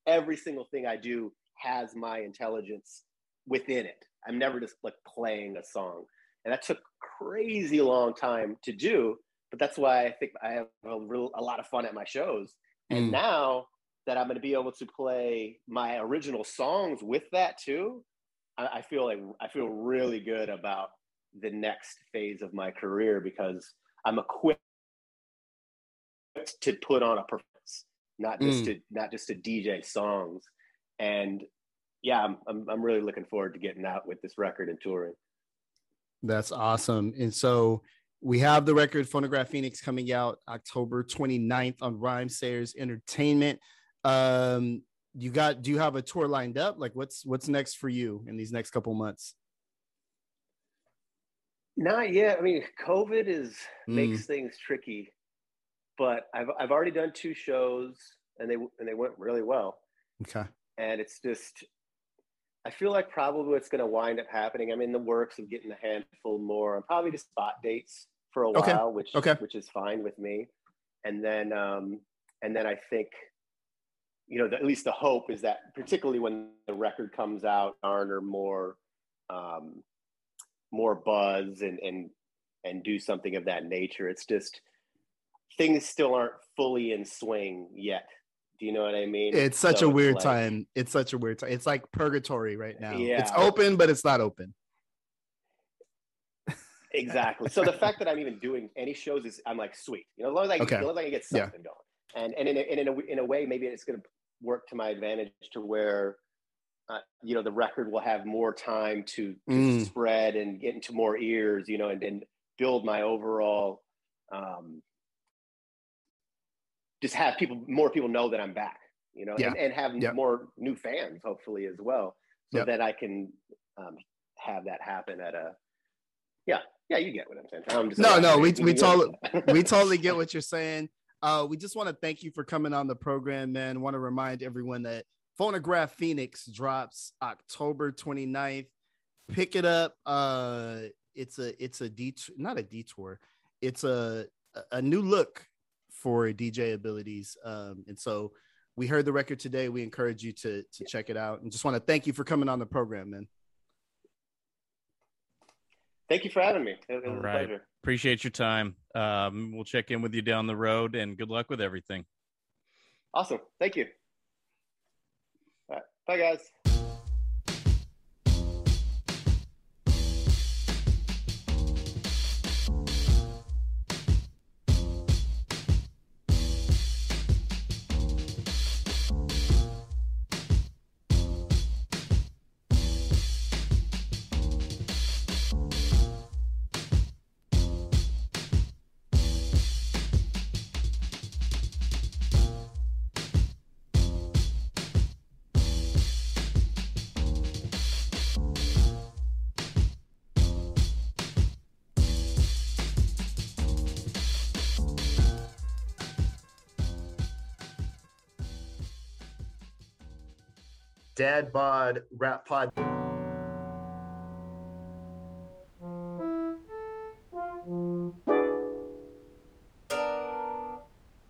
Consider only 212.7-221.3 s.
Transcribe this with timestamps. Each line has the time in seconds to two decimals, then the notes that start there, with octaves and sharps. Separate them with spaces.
212.77 F2 B2 D3 F#3 G5
215.78 F3
216.19 E4
216.67 A4
217.34 F4
217.64 F3
218.27 D4 E4 F#4 G#4 B4 D5
219.90 B3 D4 A#4